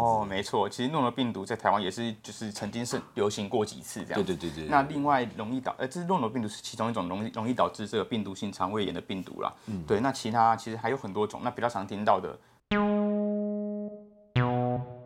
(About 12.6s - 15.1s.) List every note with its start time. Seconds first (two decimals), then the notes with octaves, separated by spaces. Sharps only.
12.71 G#3
14.36 B2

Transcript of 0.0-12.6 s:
哦，没错，其实诺罗病毒在台湾也是就是曾经是流行过几次这样。对对对对对那另外容易导，呃，这是诺罗病毒是其中一种容易容易导致这个病毒性肠胃炎的病毒啦。嗯，对。那其他其实还有很多种，那比较常听到的